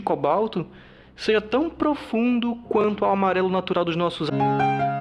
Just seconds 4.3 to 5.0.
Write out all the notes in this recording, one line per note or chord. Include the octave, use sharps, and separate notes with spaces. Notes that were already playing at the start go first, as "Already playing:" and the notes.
Already playing: C#3 G#3
G#5
G5
F5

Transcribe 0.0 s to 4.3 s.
cobalto, seja tão profundo quanto o amarelo natural dos nossos